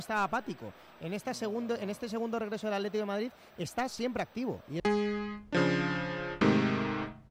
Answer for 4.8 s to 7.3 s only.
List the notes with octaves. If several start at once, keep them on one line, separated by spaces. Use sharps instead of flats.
G#3 G#4
C#3 F3 D4
G#2 C3 D#3 G#3 A3